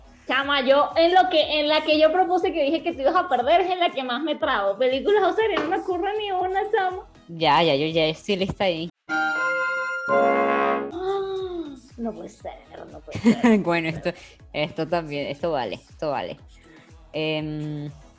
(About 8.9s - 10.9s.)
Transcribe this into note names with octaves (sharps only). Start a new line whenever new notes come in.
D#4 G5 F6
C5
C#2 A#3 C#5 F5 C6